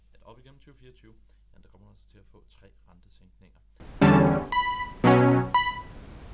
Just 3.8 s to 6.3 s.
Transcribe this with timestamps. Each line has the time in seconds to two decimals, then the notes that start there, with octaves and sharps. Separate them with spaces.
4.01 E2 D3 G3 C#4 A5
4.52 B5
5.04 B2 F#3 C#4
5.54 B5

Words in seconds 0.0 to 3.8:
at op igennem 2024, jamen, der kommer man altså til at få tre rentesænkninger.